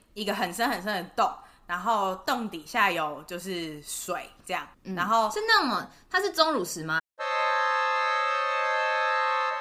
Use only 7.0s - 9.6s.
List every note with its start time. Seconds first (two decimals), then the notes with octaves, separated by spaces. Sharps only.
7.20 C5 C#5 D#5 A5 C6 E6